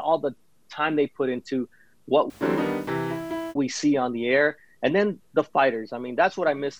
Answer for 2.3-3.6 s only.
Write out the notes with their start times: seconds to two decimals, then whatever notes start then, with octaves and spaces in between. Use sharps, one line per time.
2.41 D3 E3 F#3 G3 A3 C4
2.57 D#3 G3 B3 D4 D#4
2.87 C3 E3
3.10 E4
3.31 E4